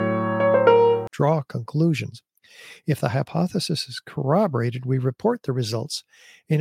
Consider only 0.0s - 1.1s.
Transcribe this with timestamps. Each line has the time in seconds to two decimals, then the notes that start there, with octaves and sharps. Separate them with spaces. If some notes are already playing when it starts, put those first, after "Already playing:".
Already playing: A2 F#3 A3 C#5
0.40 C#5
0.54 C5
0.67 A#4